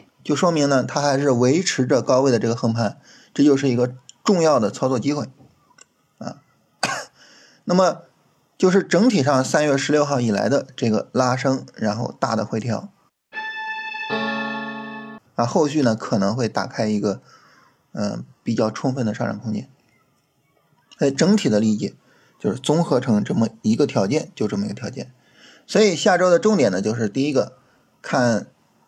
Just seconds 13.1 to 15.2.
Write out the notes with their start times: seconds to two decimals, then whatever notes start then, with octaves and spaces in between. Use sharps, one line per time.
13.35 A5
14.10 C#3 A3 C#4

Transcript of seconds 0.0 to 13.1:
就说明呢，它还是维持着高位的这个横盘，这就是一个重要的操作机会啊。那么就是整体上三月十六号以来的这个拉升，然后大的回调。